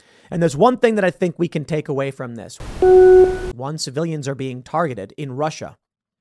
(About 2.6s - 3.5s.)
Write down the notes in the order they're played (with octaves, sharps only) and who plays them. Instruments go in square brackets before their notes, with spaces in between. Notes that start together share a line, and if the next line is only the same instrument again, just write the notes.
[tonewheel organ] F#4